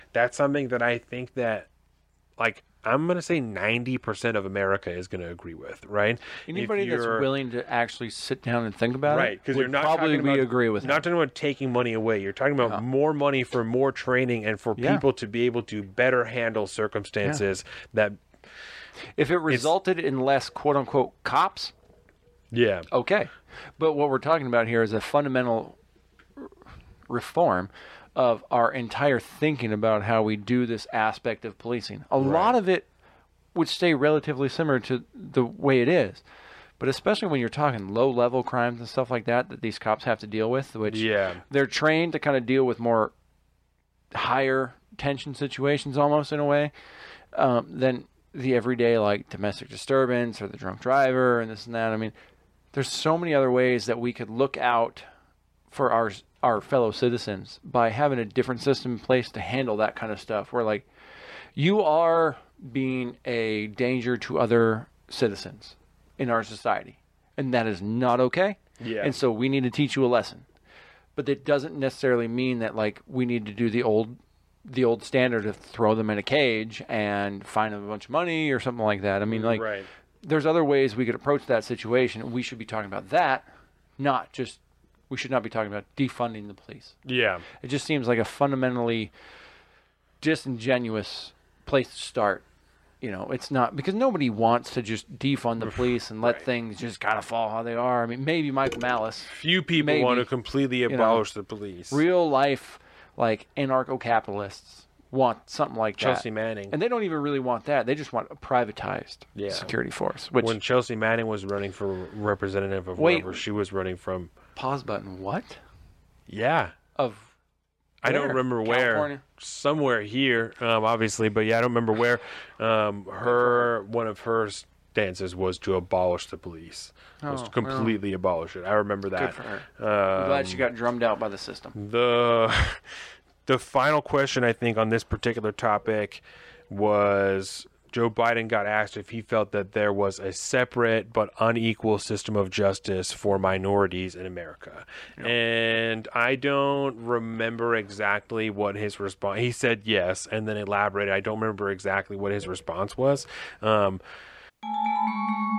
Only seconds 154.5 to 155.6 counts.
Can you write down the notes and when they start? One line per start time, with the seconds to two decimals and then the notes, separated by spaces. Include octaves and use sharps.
154.63 A3 G#5
154.74 A5
154.85 A3 A5
154.96 B5
155.07 G#3 C#6
155.28 G#3 C#6